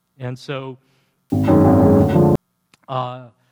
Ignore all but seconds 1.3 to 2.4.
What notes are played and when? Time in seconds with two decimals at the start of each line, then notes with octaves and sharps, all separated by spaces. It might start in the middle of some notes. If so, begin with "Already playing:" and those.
1.32 G#1
1.48 F#2 D#3 G#3
1.64 G#1
1.80 F#2 D#3 G#3
1.97 D2
2.13 D3 F3 G#3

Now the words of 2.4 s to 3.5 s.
uh,